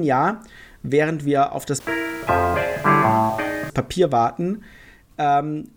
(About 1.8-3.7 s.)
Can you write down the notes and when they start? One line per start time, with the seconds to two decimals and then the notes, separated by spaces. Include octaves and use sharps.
1.87 E4 A#4
2.27 F2 F3 E5 G#5
2.56 G#4 C5 D5 E5
2.84 D3 G3 E4 G#4 C#5
3.04 A2
3.39 D#4 G#4 D5 D#5